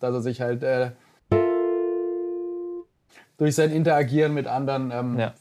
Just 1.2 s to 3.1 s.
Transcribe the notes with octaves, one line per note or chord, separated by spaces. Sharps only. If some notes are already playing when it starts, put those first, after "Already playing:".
F4 A4 A#4 E5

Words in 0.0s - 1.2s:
dass er sich halt äh,